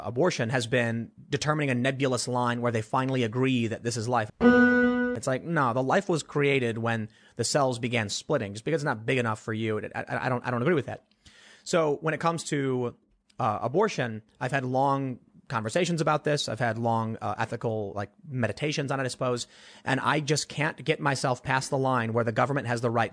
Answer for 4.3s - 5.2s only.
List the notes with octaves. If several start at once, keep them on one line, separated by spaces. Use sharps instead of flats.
B3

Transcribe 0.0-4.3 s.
abortion has been determining a nebulous line where they finally agree that this is life.